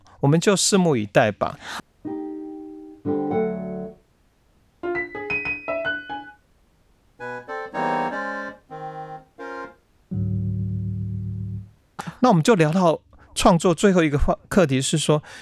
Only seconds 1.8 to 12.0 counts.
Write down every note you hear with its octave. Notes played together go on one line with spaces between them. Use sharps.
D#4 G4
D3 G3 C4 G4
D2 F#3 A4 D5 F#5 G5
F4
B6
G#4
D#7
D#7
E5
F#6
G#5
B2 B4 G#5
C4 A4 C5 D5
E2 G3 A#3 C4 D#4 C#5
G#3 C#4 C5 D5
D#3 C4
C#4 F4 A#4 C5 F5
C#2 G#2 D3 F#3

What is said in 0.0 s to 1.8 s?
我们就拭目以待吧。